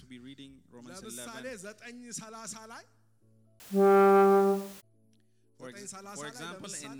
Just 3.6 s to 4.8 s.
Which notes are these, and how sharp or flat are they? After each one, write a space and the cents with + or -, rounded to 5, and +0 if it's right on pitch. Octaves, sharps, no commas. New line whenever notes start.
G3 +5